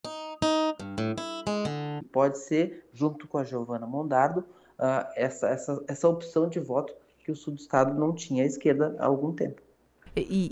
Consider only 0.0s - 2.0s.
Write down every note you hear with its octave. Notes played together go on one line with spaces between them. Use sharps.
D#4
D#4
G2
A2
E4
G#3
D3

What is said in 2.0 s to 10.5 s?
pode ser, junto com a Giovana Mondardo, uh, essa, essa, essa opção de voto que o sul do estado não tinha à esquerda há algum tempo. E,